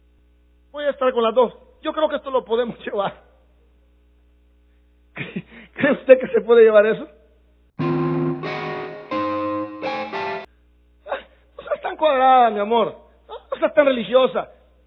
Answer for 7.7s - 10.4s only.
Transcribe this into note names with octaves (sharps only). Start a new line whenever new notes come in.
D#3 C4 F4
F#4 G#4 D#5 F#5
D#4 C5
A4 C5 C#5 G5 G#5
G4 E5 F5 A5